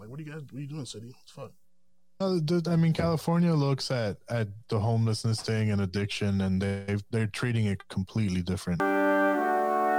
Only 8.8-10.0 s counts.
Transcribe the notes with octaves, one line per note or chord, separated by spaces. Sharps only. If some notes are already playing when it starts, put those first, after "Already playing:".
Already playing: G3 D4 G4
A3 D4 F#4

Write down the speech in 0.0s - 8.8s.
Like, what are you guys? What are you doing, city? What the fuck?" Uh, I mean, California looks at at the homelessness thing and addiction, and they they're treating it completely different.